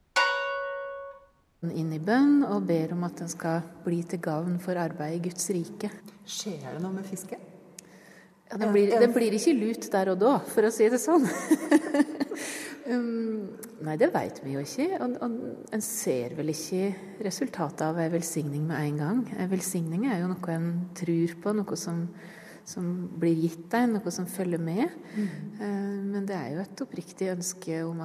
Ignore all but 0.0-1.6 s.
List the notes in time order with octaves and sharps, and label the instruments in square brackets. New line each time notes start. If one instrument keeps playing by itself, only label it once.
[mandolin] B4 C#5 A#5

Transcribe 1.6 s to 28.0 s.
den inn i bønn, og ber om at den skal bli til gavn for arbeidet i Guds rike. Skjer det noe med fisken? Ja, den, blir, den blir ikke lut der og da, for å si det sånn. um, nei, det veit vi jo ikke. Og, og en ser vel ikke resultatet av ei velsigning med en gang. Ei velsigning er jo noe en tror på, noe som, som blir gitt deg, noe som følger med. Mm. Uh, men det er jo et oppriktig ønske om